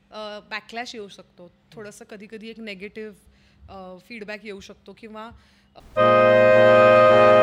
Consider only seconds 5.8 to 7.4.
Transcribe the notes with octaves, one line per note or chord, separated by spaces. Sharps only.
A#2 G#3 C5 D#5
A#2 G#3
A#2 G#3